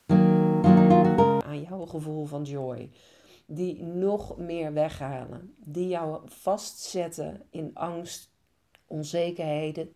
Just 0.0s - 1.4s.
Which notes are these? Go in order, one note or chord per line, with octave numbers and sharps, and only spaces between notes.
D#3 F#3 A#3
D#3 F#3 A#3 F4
D#4
F4
F#4
C#3 G#3 A#4